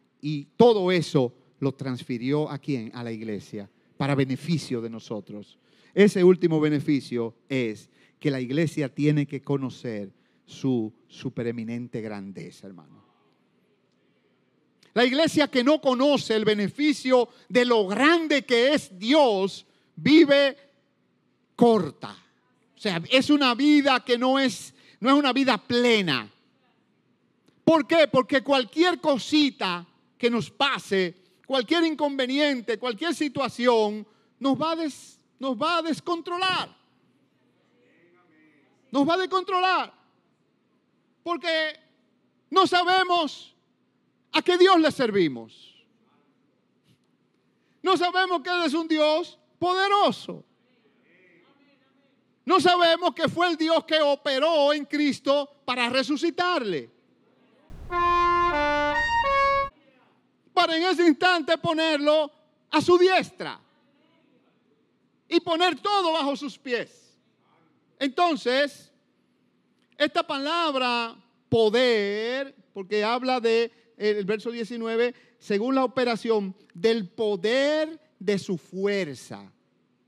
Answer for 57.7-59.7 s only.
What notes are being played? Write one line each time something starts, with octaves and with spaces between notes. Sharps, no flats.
F4
D4
A#5
C#5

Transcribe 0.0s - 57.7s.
Y todo eso lo transfirió a quién? A la iglesia para beneficio de nosotros. Ese último beneficio es que la iglesia tiene que conocer su supereminente grandeza, hermano. La iglesia que no conoce el beneficio de lo grande que es Dios, vive corta. O sea, es una vida que no es, no es una vida plena. ¿Por qué? Porque cualquier cosita que nos pase cualquier inconveniente, cualquier situación, nos va a, nos va a descontrolar. Nos va a descontrolar. Porque no sabemos a qué Dios le servimos. No sabemos que Él es un Dios poderoso. No sabemos que fue el Dios que operó en Cristo para resucitarle.